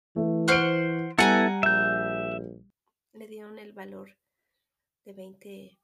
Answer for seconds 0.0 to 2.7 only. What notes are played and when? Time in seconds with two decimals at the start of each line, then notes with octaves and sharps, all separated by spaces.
0.16 E3 A3
0.48 C5 F#5 C#6 F6 D7
1.19 G3 B3 E4 A4 F#5 G#5 A#5
1.63 A#1 E5 G6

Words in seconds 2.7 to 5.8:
le dieron el valor de 20,